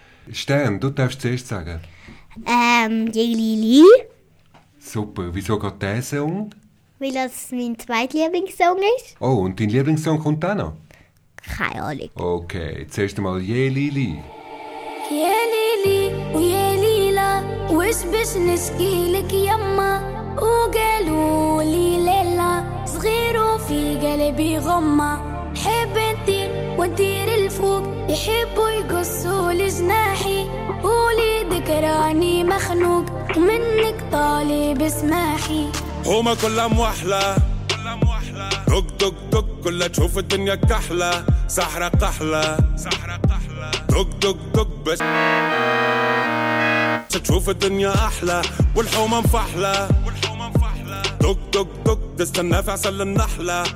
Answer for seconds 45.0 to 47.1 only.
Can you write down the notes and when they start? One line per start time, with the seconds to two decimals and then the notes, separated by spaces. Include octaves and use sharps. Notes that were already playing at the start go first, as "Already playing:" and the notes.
Already playing: E3 A#3 D#4
45.13 C#5 E5
45.49 B2 A#3 E4 D#5 G5
46.22 A#2 A#3 D#4
46.58 E5 G#5